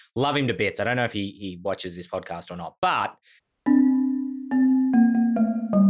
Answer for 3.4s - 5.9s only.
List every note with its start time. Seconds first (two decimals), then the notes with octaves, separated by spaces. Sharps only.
3.66 C4 D4
4.51 C4
4.93 A#3
5.15 A#3
5.36 A3
5.73 G3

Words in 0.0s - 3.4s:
Love him to bits. I don't know if he he watches this podcast or not, but